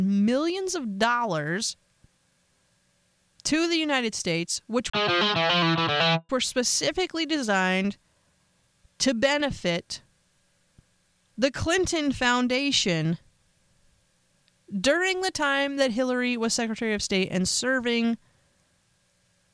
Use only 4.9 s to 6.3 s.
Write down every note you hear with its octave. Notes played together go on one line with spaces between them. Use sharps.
G#3
F3
G#3
E3
F3
E3
E3
D3
E3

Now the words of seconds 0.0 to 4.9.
millions of dollars to the United States, which